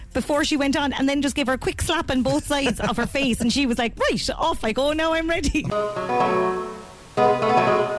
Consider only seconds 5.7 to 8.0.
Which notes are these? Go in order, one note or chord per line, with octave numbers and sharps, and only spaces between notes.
G#3
F#3
B3
F#3 A3
G#3 B3
A3
B3
F#3 A3
G#3